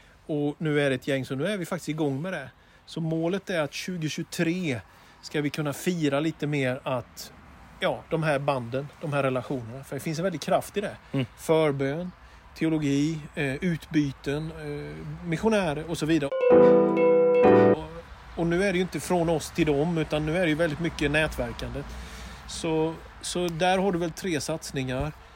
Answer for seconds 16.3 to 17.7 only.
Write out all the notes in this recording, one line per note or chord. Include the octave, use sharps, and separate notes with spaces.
C5
B4
E3 G3 B3 A4
B4
B4
A2 G3 D4 F#4 A4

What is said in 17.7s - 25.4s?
Och, och nu är det ju inte från oss till dem utan nu är det ju väldigt mycket nätverkande. Så, så där har du väl tre satsningar.